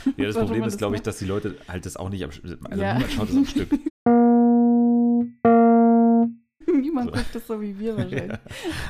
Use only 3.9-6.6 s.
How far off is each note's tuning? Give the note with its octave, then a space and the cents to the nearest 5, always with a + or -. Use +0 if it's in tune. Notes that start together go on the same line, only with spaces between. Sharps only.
A#3 +35
A#3 -10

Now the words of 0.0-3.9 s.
ja, das Problem ist, glaube ich, dass die Leute halt das auch nicht am also Ja. niemand schaut das am Stück.